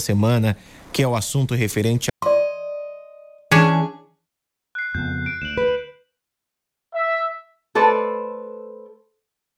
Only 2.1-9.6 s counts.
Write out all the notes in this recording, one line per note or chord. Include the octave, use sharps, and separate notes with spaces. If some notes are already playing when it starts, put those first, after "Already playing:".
D5 D#5 C6
E3 C#4 D4 G#4
F#6 C7
F2 C#3 B3 G6
D7
D2 E7 F#7
B4
E5
A3 A4 B4 C5 D5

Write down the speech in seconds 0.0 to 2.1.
semana, que é o assunto referente